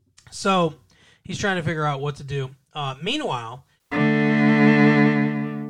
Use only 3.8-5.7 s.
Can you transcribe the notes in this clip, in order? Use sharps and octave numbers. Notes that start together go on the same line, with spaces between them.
D3 A3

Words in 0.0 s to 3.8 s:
So he's trying to figure out what to do. Uh, meanwhile,